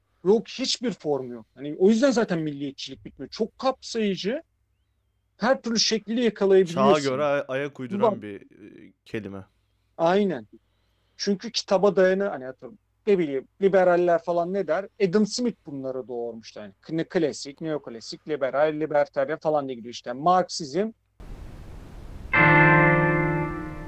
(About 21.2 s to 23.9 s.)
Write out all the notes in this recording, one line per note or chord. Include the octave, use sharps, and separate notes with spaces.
D#3 F3 F#3 D4 A4 C5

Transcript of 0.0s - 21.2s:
Yok hiçbir formu yok. Hani o yüzden zaten milliyetçilik bitmiyor. Çok kapsayıcı. Her türlü şekli yakalayabiliyorsun. Çağa göre ay- ayak uyduran Bak- bir e, kelime. Aynen. Çünkü kitaba dayanı hani atıyorum ne bileyim liberaller falan ne der? Adam Smith bunları doğurmuş yani. Ne klasik, neoklasik, liberal, libertaryen falan diye gidiyor işte. Marksizm